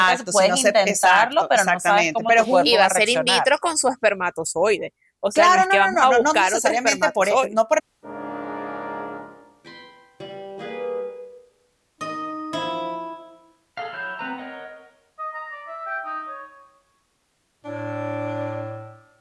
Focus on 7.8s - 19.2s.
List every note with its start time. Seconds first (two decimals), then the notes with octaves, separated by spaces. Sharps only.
8.04 A#1 G#2 C#3 D4 A#4
9.65 G5 B5 C6
10.20 G3
10.58 G3 A#3 G#4 B4
12.01 D#4 D#5
12.53 F3 E4
13.77 G#4 A4 F5
13.93 F#3 E4 C#5 G6
14.19 B3 C4 B4 A#5
14.38 A#4 C#5 D#5 F#5
15.19 D#5
15.34 A#5
15.51 D5
15.67 E5
15.86 G5
16.05 D#4
16.28 C#5
17.65 A2 D4